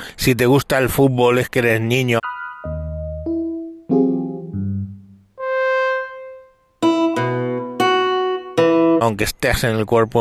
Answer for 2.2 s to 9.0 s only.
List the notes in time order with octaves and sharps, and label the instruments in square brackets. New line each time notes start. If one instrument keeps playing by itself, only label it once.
[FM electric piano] B5 D#6 F6 F#6
D#2 D#5
E4
E3 F#3 C4 F4 G4 G#4
G2
[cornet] C5
[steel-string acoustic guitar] E4
B2
F#4
E3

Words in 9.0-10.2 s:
aunque estés en el cuerpo